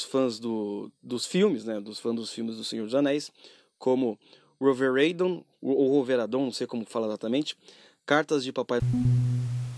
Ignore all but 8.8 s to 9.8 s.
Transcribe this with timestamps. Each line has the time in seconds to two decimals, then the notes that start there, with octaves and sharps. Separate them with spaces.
8.82 B2
8.93 B3
9.05 B2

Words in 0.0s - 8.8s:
fãs do, dos filmes, né, dos fãs dos filmes do Senhor dos Anéis, como Roveradon, ou Roveradon, não sei como fala exatamente, Cartas de Papai